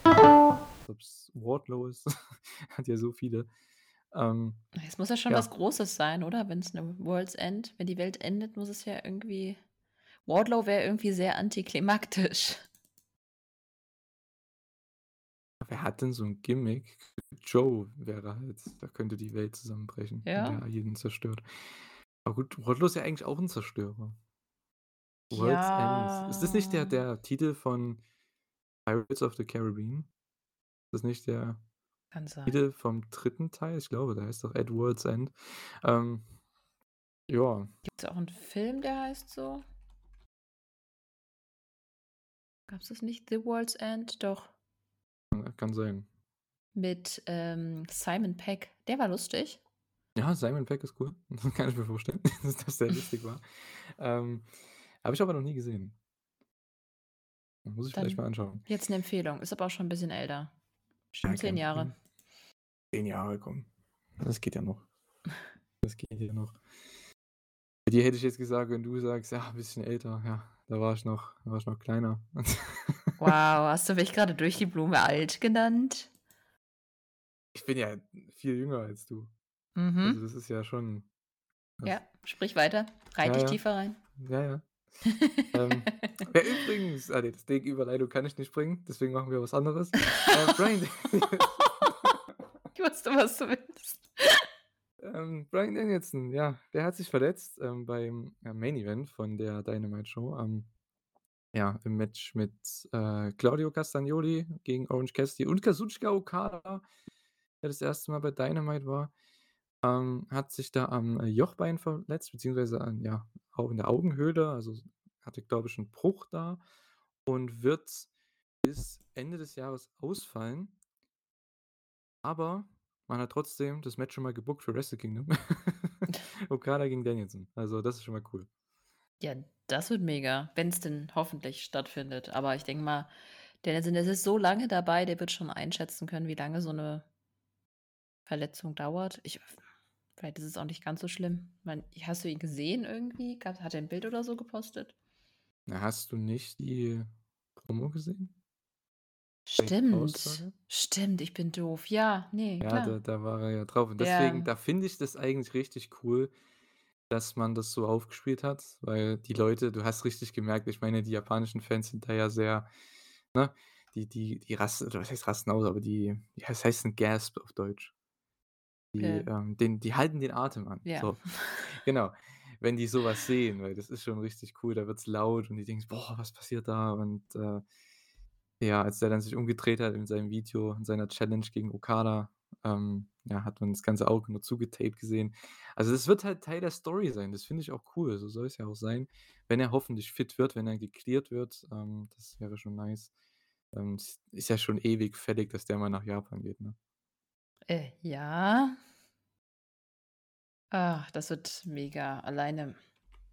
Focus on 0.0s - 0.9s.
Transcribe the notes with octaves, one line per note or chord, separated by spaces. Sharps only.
E4
E5
A4
D4